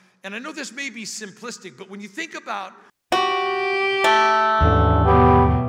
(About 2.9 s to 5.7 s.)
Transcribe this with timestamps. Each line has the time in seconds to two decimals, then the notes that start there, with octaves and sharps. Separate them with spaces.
3.12 F#4 G4
4.04 A3
4.61 A1 D#2 G#2 D3 E3
5.05 B2 F#3 B3 G4